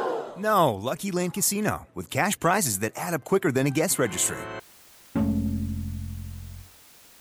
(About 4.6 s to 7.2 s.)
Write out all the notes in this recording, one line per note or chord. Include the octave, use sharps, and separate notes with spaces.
F1 G#3 A3 C#4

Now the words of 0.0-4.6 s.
No, Lucky Land Casino, with cash prizes that add up quicker than a guest registry.